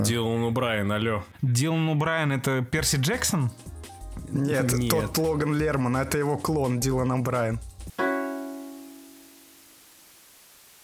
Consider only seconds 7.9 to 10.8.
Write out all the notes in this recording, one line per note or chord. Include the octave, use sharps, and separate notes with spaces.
C#4 E4 F#4 C#5